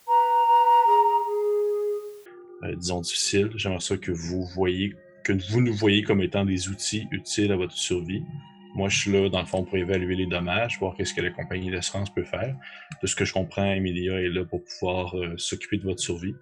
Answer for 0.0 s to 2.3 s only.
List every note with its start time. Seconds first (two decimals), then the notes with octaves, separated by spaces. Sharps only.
0.08 B4 A#5
0.46 B4
0.86 G#4
1.24 G#4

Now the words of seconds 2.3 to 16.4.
disons, difficile. J'aimerais ça que vous voyez, que vous nous voyez comme étant des outils utiles à votre survie. Moi, je suis là, dans le fond, pour évaluer les dommages, voir qu'est-ce que la compagnie d'assurance peut faire de ce que je comprends, Emilia est là pour pouvoir euh, s'occuper de votre survie.